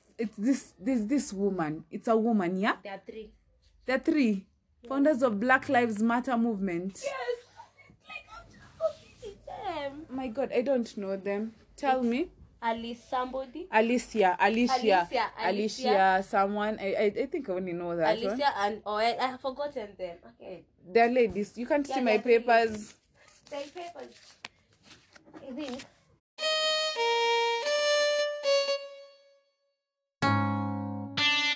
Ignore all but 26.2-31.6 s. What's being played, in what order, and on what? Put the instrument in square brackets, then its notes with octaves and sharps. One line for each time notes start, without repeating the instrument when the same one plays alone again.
[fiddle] D#5
A#4
D5
C#5
[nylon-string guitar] D2 G#2 [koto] C#4
[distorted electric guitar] D4